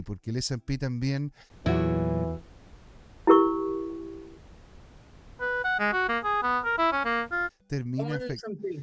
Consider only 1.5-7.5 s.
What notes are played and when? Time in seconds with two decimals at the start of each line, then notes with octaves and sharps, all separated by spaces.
1.66 E2 A#2 E3 F#3 E4 F#4
3.27 E4 G4 A#4 C#6
5.41 B4
5.65 F#5
5.80 G#3
5.93 F#4
6.09 A#3
6.24 G#4
6.43 B3
6.65 A#4
6.78 E4
6.92 C#4
7.05 A#3
7.32 F4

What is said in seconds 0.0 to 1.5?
porque el S&P también